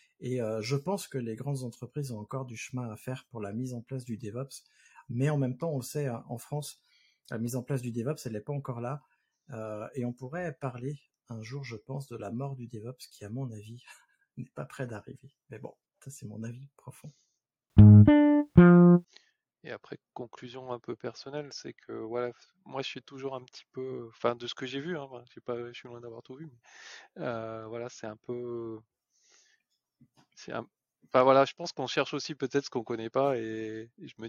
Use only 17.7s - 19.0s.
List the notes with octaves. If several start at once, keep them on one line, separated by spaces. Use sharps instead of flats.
G#2
D4
F3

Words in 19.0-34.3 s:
Et après, conclusion un peu personnelle, c'est que voilà, moi je suis toujours un petit peu, enfin de ce que j'ai vu, hein, je suis loin d'avoir tout vu, mais euh, voilà, c'est un peu, c'est un, enfin voilà, je pense qu'on cherche aussi peut-être ce qu'on connaît pas, et, je me